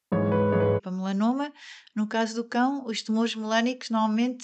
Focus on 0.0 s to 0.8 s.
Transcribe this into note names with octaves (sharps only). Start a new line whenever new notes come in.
G#2 E3 G#3 C#5
B4
G#2 E3 G#3 C#5
B4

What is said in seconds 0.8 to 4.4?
para melanoma. No caso do cão, os tumores melânicos normalmente